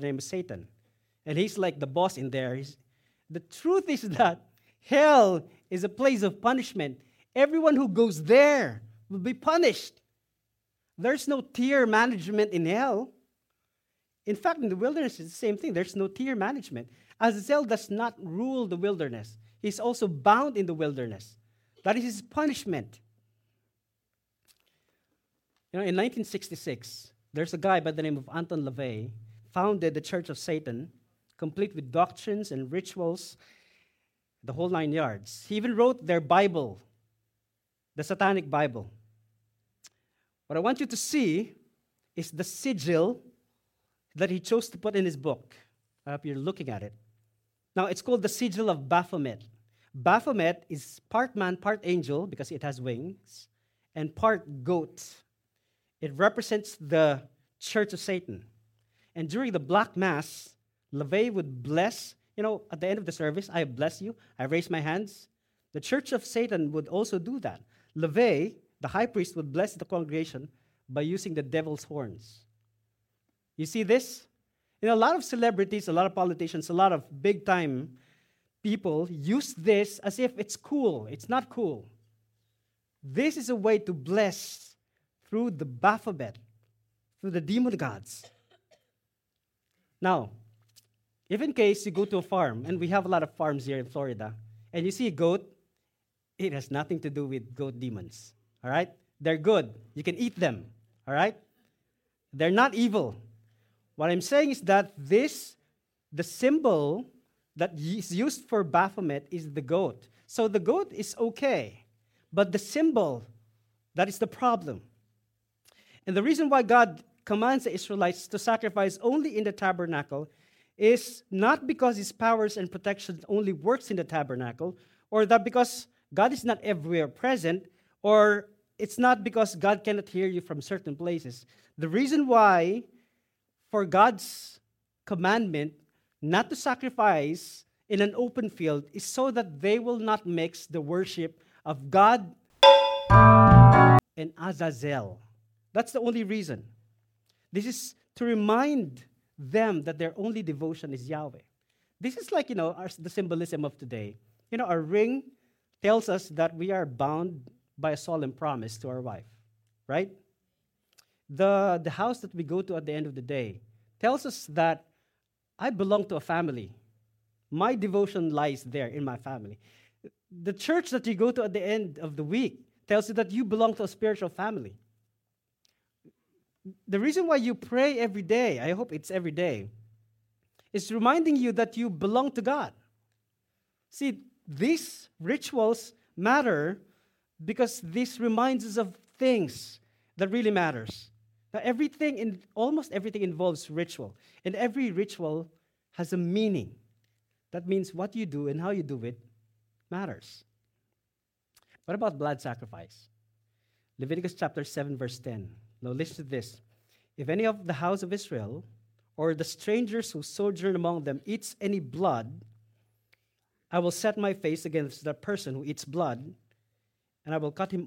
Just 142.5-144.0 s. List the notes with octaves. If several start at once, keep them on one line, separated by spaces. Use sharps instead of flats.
C#5 A5 B5
A2 G3 A3
B2 F3
G#3 C#4 F#4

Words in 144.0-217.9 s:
and Azazel. That's the only reason. This is to remind them that their only devotion is Yahweh. This is like, you know, our, the symbolism of today. You know, our ring tells us that we are bound by a solemn promise to our wife, right? The, the house that we go to at the end of the day tells us that I belong to a family. My devotion lies there in my family. The church that you go to at the end of the week tells you that you belong to a spiritual family. The reason why you pray every day, I hope it's every day, is reminding you that you belong to God. See, these rituals matter because this reminds us of things that really matters. Now, everything in almost everything involves ritual, and every ritual has a meaning. That means what you do and how you do it matters. What about blood sacrifice? Leviticus chapter 7, verse 10. Now, listen to this. If any of the house of Israel or the strangers who sojourn among them eats any blood, I will set my face against that person who eats blood, and I will cut him